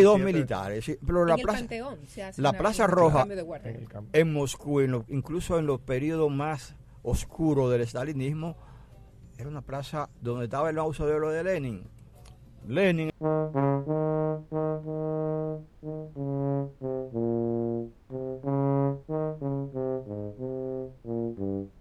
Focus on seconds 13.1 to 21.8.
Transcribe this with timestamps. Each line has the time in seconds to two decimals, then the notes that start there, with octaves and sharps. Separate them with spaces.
13.22 D#3
13.55 C#3
13.88 D#3
14.52 D#3
14.86 D#3
15.83 D#3
16.16 C#3
16.81 C3
17.14 A#2
18.11 C3
18.45 C#3
19.09 D#3
19.41 C#3
19.74 C3
20.06 G#2
20.40 C3
21.05 A#2
21.38 G2